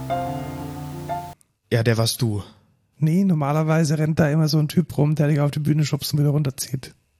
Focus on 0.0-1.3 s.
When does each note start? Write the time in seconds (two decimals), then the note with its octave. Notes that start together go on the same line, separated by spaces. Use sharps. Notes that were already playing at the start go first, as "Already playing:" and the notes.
Already playing: C2
0.10 F2 C5 F5
0.26 D3
0.43 F2
0.60 D3
0.76 D3
0.92 F3
1.08 F5 A5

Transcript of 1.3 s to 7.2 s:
Ja, der warst du. Nee, normalerweise rennt da immer so ein Typ rum, der dich auf die Bühne schubst und wieder runterzieht.